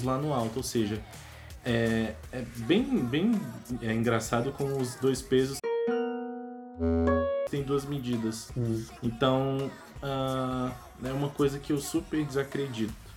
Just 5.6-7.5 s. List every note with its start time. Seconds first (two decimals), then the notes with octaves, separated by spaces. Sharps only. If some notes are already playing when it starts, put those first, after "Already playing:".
5.64 A#4
5.87 B3 F6
6.77 E2
7.07 C#5